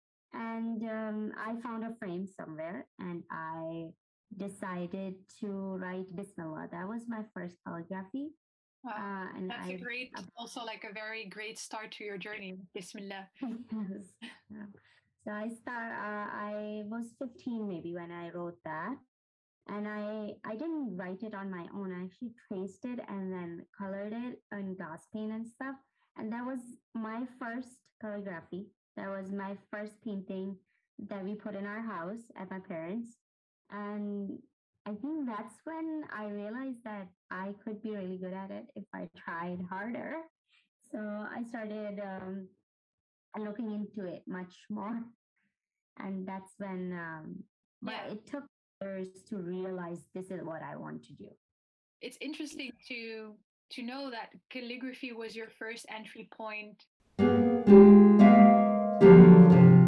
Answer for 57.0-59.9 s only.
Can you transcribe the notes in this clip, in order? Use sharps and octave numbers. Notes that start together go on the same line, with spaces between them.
A#3 B3 G#4
G#3 F4 G4
G#3 A#3 B3 E5 F5
D3 F3 F#3 A#3 G4
C3 F3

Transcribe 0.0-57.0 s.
And um, I found a frame somewhere and I decided to write Bismillah. That was my first calligraphy. Wow. Uh, and That's I, a great, also like a very great start to your journey. Bismillah. yes. Yeah. So I start. Uh, I was 15 maybe when I wrote that, and I I didn't write it on my own. I actually traced it and then colored it in glass paint and stuff. And that was my first calligraphy. That was my first painting that we put in our house at my parents. And I think that's when I realized that I could be really good at it if I tried harder. So I started um, looking into it much more. And that's when, um, but yeah. it took years to realize this is what I want to do. It's interesting to to know that calligraphy was your first entry point